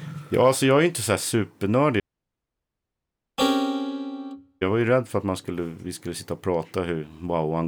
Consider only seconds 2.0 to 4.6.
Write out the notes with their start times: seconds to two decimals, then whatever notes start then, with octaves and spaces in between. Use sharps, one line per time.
3.38 C4 C#4 G4 G#4 A#4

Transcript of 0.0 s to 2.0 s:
Ja, alltså jag är inte så här supernördig.